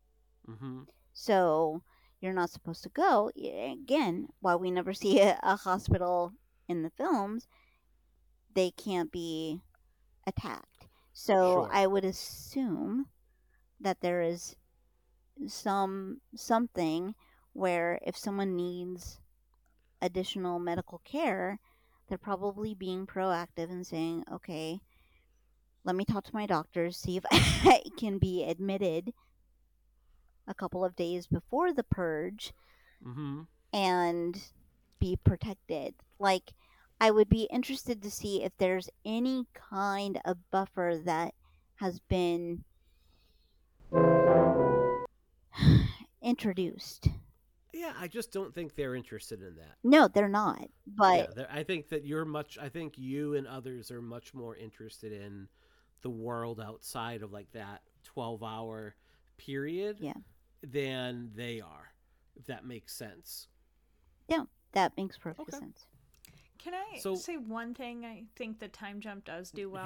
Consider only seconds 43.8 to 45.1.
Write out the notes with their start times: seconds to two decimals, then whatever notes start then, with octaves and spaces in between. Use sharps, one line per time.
43.92 E2 C#3 E3 C5
44.23 F2 C3 E3
44.54 C#2 B2 B4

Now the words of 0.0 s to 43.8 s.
hmm So you're not supposed to go. Again, while we never see a, a hospital in the films, they can't be attacked. So sure. I would assume that there is some something where if someone needs additional medical care, they're probably being proactive and saying, "Okay, let me talk to my doctors, see if I can be admitted a couple of days before the purge mm-hmm. and be protected. Like, I would be interested to see if there's any kind of buffer that has been